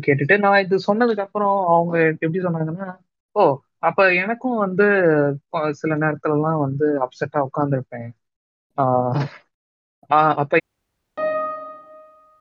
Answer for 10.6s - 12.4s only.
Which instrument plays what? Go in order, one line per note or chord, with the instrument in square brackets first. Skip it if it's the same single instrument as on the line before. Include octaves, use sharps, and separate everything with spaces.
[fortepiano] D#5